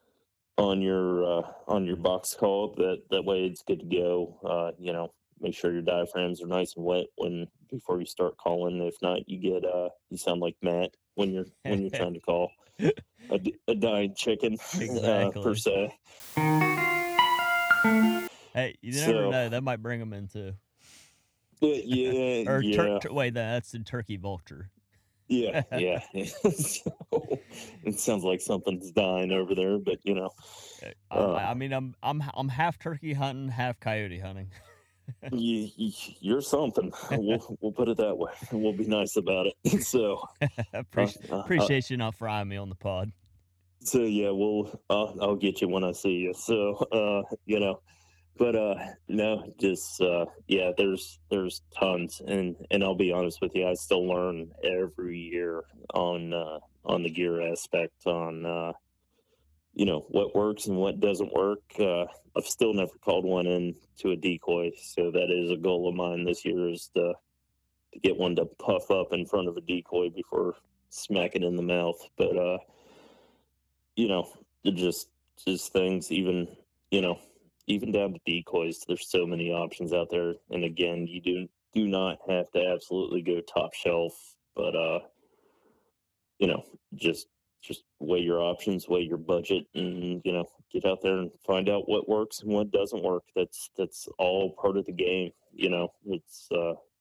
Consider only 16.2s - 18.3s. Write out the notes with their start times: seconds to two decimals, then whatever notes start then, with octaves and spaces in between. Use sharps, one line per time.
16.37 D#3
16.61 F#4
16.78 F4
17.19 B5
17.39 F5
17.71 F6
17.84 A3
18.03 F4